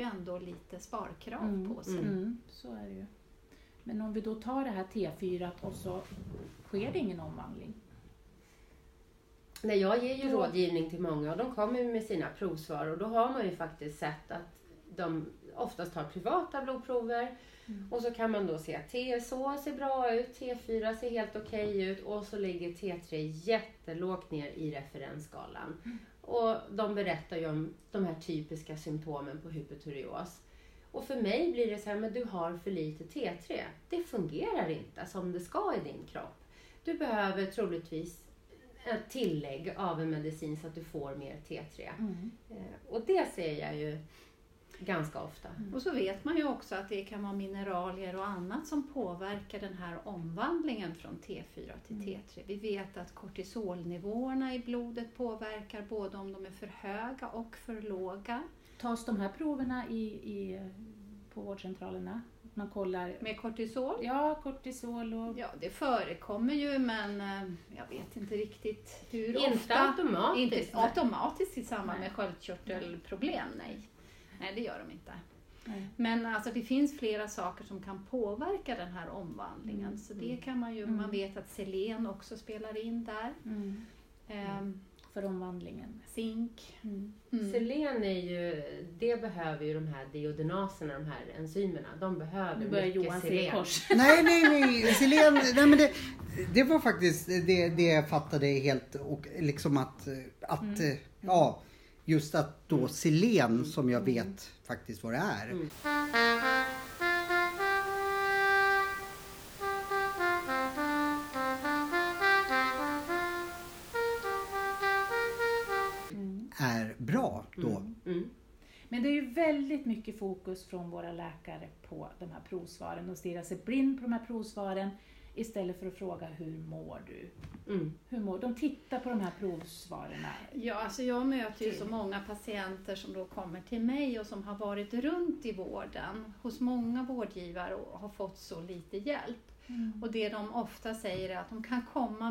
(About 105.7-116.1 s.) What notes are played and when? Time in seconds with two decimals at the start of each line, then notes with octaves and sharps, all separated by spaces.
105.85 D4
106.14 A#3
106.42 C4
107.00 F4
107.29 F4
107.59 G4
107.87 G4
109.61 G4
109.90 G4
110.18 F4
110.48 C4
110.77 D4
111.34 C4
111.63 D4
111.92 F4
112.20 G4
112.50 C4
112.79 D4
113.08 F4
113.94 A#4
114.24 G4
114.52 G4
114.81 G4
115.10 A#4
115.39 A#4
115.68 G4